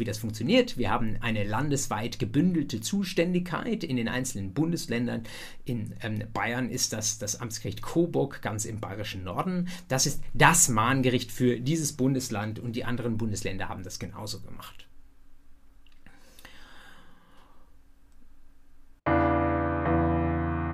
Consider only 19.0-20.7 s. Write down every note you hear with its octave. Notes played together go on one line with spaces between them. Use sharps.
E2 C#3 E3 D4
E2 C#3 E3